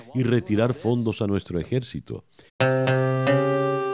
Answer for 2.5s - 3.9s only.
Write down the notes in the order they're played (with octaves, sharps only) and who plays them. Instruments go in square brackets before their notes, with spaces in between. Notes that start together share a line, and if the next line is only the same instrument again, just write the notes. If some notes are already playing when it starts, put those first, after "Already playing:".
[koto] C3
[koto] C3 [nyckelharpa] G4
[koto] C#3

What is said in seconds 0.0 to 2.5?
y retirar fondos a nuestro ejército.